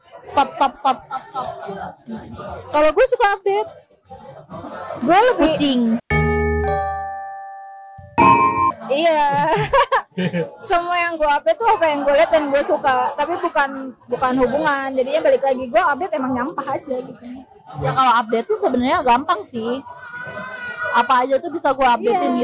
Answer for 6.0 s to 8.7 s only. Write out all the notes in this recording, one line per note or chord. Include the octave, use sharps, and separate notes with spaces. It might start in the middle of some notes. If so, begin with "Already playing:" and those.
D#2 G#4 A6 C#7
D5 G5
C#4 E4 A4 A5 A#5 C6 D7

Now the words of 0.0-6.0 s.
Stop stop stop stop stop. Kalau gue suka update. Gue lebih kucing.